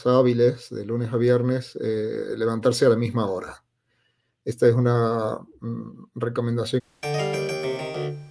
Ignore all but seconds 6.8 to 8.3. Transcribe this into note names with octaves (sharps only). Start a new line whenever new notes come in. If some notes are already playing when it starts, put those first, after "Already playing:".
D3 G5
D#5
G3 F5
D#2 G5
D#2 G5
C3
D#3
D2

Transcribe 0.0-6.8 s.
hábiles, de lunes a viernes, eh, levantarse a la misma hora. Esta es una mm, recomendación